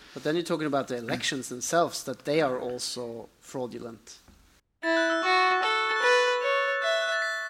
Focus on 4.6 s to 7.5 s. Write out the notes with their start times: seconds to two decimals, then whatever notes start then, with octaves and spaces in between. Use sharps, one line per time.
4.83 E4 A6
4.97 F#6
5.10 E6
5.23 F#4 C#6
5.63 A4 E6
5.89 A6
5.96 F#6
6.02 B4 A6
6.42 C#5
6.82 E5 F#6
7.02 F#6
7.12 A6
7.22 B6